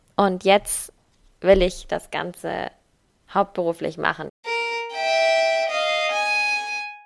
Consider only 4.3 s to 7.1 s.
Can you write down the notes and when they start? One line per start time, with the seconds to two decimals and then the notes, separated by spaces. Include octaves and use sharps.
4.46 A#4
4.93 E5 G5
5.69 D#5 F5
6.12 G#5